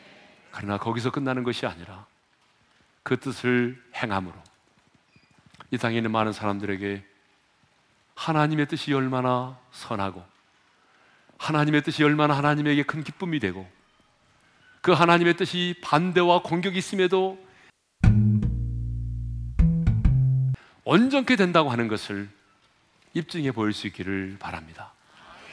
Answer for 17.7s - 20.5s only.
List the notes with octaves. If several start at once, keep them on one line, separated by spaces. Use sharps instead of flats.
A2 G#3
A#1
E3
A2
C3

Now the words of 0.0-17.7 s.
그러나 거기서 끝나는 것이 아니라 그 뜻을 행함으로 이 땅에 있는 많은 사람들에게 하나님의 뜻이 얼마나 선하고 하나님의 뜻이 얼마나 하나님에게 큰 기쁨이 되고 그 하나님의 뜻이 반대와 공격이 있음에도